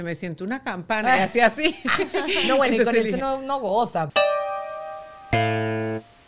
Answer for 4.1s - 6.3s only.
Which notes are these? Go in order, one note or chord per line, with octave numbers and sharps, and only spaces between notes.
D5 D#5 G5 D6 E7 F#7
A2 F5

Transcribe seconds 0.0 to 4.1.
me siento una campana, y hacía así. No, bueno, y con Entonces eso dije, no, no gozas,